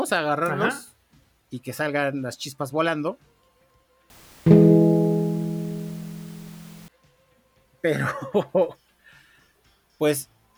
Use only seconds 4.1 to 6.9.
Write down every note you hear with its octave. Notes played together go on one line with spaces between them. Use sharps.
E3 G#3